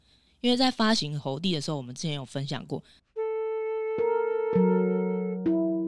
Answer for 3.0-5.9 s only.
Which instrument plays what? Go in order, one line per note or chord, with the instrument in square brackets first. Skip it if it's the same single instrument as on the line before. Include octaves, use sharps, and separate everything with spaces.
[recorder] A4
[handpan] A#4
F#3 A#4
E4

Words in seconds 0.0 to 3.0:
因为在发行猴帝的时候，我们之前有分享过，